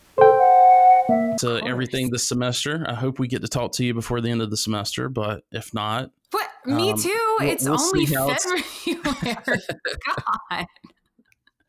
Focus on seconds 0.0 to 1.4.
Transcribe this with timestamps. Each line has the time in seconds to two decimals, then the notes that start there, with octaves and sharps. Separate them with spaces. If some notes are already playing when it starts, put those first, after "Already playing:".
0.18 A4 C5 G5
0.38 F#5
1.09 A#3 E5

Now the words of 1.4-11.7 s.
to course. everything this semester. I hope we get to talk to you before the end of the semester, but if not, What? Me Um, too. we'll- it's we'll only see how it's- February. God.